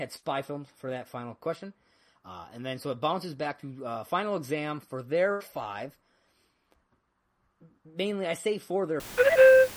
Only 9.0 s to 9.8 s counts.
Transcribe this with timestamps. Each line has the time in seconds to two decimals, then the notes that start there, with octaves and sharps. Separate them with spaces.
9.18 B4
9.24 C#5
9.30 E5
9.37 C5